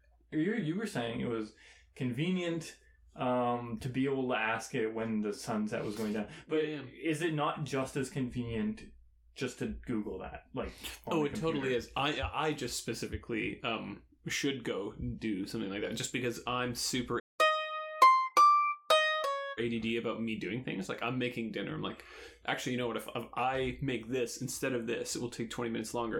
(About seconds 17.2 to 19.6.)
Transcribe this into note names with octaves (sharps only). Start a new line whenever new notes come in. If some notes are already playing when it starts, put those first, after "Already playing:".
D#5
C6
D6
D#5
C#5